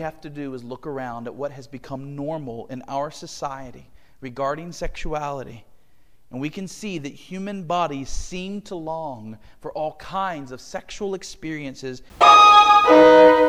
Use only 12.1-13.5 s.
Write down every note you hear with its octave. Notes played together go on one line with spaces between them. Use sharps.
G#5 D#6
D#4 B4